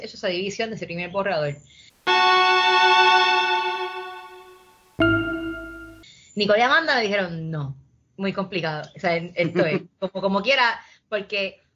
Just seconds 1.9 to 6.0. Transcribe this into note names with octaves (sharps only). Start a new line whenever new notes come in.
F#4 A5
G#1 E4 F6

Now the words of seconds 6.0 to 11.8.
Nicole y Amanda me dijeron, no, muy complicado. O sea, esto es, como, como quiera, porque